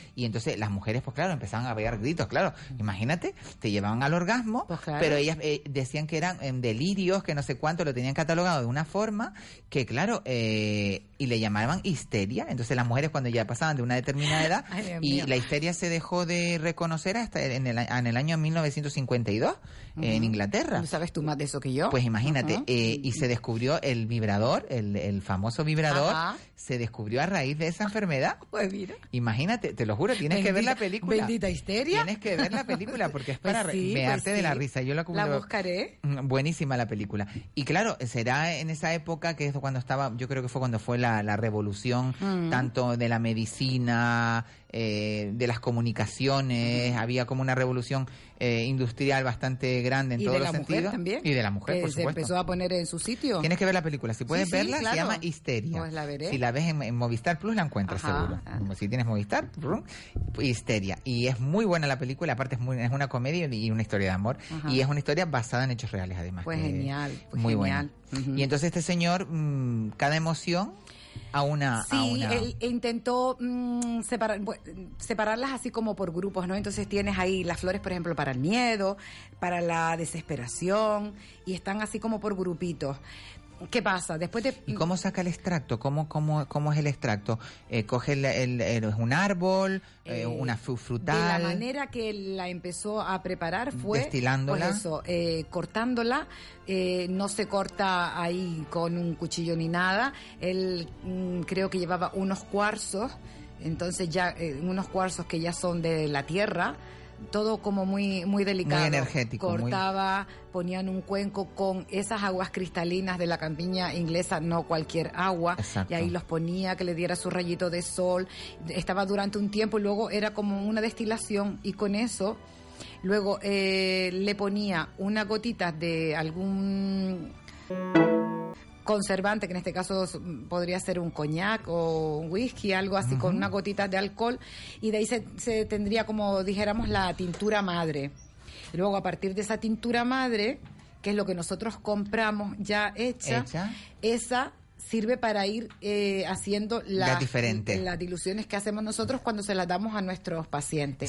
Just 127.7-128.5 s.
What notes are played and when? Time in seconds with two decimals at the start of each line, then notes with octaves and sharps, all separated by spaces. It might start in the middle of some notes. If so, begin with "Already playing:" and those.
Already playing: F#3
127.94 E3 A3 E4 B4 E5